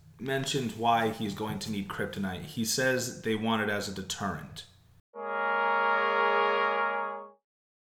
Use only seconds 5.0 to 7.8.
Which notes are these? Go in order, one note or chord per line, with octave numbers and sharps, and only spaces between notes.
G#3 A#3 G#4 A#4 C#5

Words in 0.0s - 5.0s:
mentioned why he's going to need kryptonite, he says they want it as a deterrent.